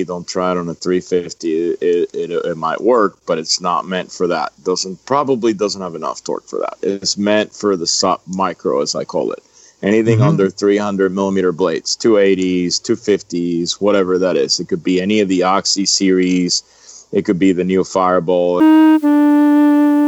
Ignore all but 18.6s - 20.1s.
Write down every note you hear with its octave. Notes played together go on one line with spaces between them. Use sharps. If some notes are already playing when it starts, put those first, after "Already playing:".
Already playing: D#4
D4